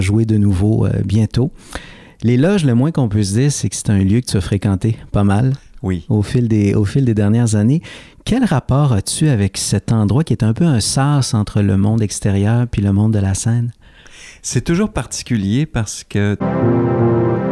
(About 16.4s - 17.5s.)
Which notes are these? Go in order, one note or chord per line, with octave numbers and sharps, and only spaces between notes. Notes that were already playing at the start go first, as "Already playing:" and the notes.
Already playing: F2 C3 E3 G3 C4
A#2
A#2